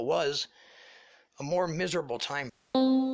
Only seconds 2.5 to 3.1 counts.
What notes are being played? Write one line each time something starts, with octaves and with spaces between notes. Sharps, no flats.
C4